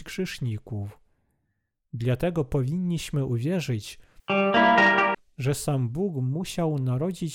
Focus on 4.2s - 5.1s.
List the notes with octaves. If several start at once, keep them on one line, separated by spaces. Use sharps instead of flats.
G3
A#3 E4
G3 A#4
G4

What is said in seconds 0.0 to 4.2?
grzeszników. Dlatego powinniśmy uwierzyć,